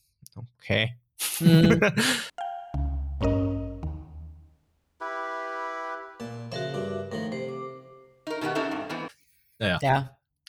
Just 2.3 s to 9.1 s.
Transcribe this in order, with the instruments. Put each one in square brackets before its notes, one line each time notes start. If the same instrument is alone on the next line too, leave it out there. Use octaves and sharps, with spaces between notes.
[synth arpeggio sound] F5 G5
C#2
A1 G2 C#4 A#4 D#5
D#2
[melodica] E4 G4 B4
[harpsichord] A#2 A5
[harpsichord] C#3 F3 [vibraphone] F#4 A#4 E5
[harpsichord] G2 D4
[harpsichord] A2 D#3 F3 [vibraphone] A#4
[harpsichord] C3 [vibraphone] C5
[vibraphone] D6
[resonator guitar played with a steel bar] D#4 A#4
B2 D#3 B3 G4 F#5
C4 C#4 D#4 A4 A#4 E5
G2
G#2 E3 B3 C4